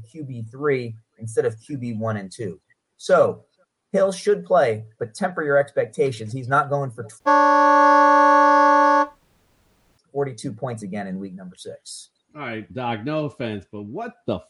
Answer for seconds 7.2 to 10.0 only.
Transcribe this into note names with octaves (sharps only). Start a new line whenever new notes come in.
D4 C#5